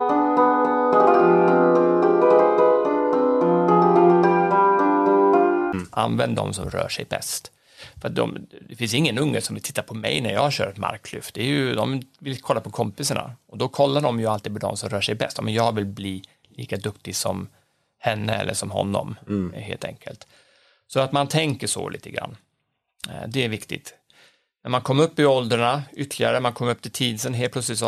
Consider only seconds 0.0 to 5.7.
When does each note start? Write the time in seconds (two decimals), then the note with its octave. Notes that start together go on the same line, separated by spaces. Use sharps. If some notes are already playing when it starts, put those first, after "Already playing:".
Already playing: B3 G#4
0.09 D4
0.37 B3
0.65 B3
0.92 G#3 G#4
1.00 G4
1.07 F4
1.14 G4
1.19 F3
1.48 C4
1.75 C4
2.02 G#3 G4
2.21 B4
2.30 G#3
2.39 C5
2.58 G#3 B4
2.85 D4
3.13 C4
3.41 F3
3.68 F3 G#4
3.82 G4
3.96 F3 F4
4.10 G4
4.23 G3 G4
4.51 G3
4.79 D4
5.06 G3
5.33 F4